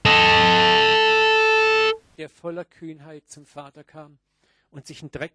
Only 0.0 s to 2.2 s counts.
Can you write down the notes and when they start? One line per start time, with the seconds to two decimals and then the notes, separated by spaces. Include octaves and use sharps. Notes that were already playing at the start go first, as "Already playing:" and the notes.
0.06 A4 D#5